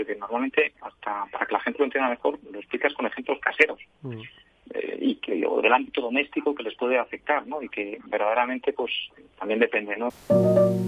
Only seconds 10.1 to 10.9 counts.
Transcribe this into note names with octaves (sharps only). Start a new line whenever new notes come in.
A#2 F#3 D5
D#5
D5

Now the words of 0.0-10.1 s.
Es decir, normalmente, hasta para que la gente lo entienda mejor, lo explicas con ejemplos caseros. Mm. Eh, y que o del ámbito doméstico que les puede afectar, ¿no? Y que verdaderamente, pues, también depende, ¿no?